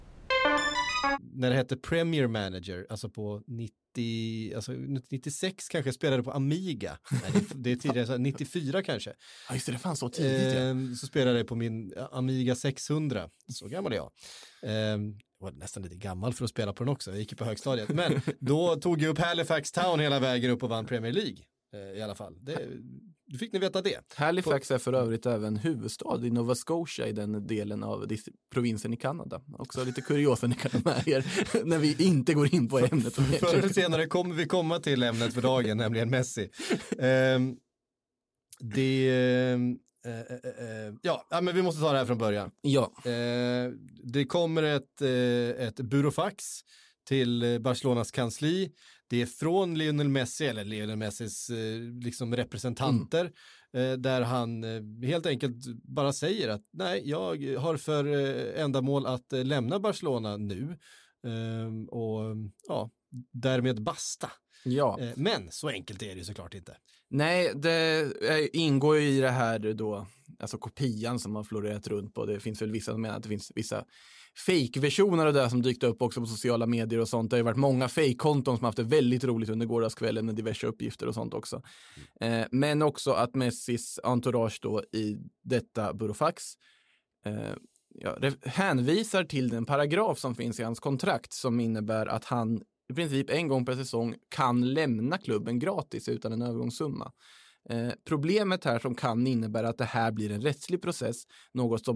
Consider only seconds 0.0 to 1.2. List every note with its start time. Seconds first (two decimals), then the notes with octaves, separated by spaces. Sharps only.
0.30 C5
0.45 D4
0.58 A6
0.75 B5
0.89 D#6
1.03 C#4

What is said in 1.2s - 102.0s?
när det hette Premier Manager, alltså på 90, alltså 96 kanske, spelade på Amiga. Nej, det, är tidigare, så här 94 kanske. Ja, just det, det fanns så tidigt. ja. Eh, så spelade jag på min Amiga 600, så gammal är jag. Eh, var nästan lite gammal för att spela på den också, jag gick ju på högstadiet. Men då tog jag upp Halifax Town hela vägen upp och vann Premier League. Eh, I alla fall. Det, då fick ni veta det. Halifax är för övrigt även huvudstad i Nova Scotia i den delen av provinsen i Kanada. Också lite kuriosa ni kan ha med er när vi inte går in på ämnet. Förr eller senare kommer vi komma till ämnet för dagen, nämligen Messi. Ehm, det, eh, eh, ja, men vi måste ta det här från början. Ja, det kommer ett, ett burofax till eh, Barcelonas kansli. Det är från Lionel Messi, eller Lionel Messis eh, liksom representanter, eh, där han helt enkelt bara säger att nej, jag har för ändamål att lämna Barcelona nu. Och ja, därmed basta. ja. Men så enkelt är det såklart inte. Nej, det ingår ju i det här då, alltså kopian som har florerat runt på. Det finns väl vissa som menar att det finns vissa fake-versioner av det som dykt upp också på sociala medier och sånt. Det har ju varit många fake-konton som haft det väldigt roligt under gårdagskvällen med diverse uppgifter och sånt också. Eh, men också att Messis entourage då i detta burofax eh, ja, hänvisar till den paragraf som finns i hans kontrakt som innebär att han i princip en gång per säsong kan lämna klubben gratis utan en övergångssumma. Eh, problemet här som kan innebära att det här blir en rättslig process, något som